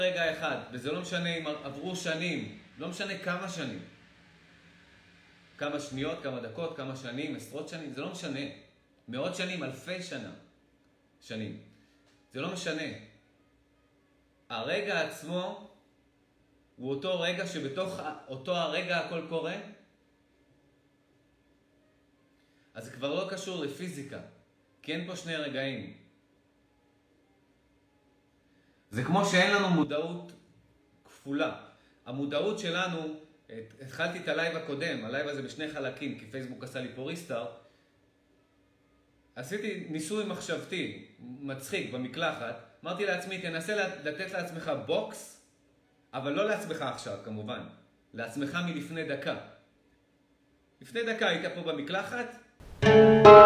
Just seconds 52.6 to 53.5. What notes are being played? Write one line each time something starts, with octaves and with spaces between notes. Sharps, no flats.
C#3 A3
G#3 G#4 E6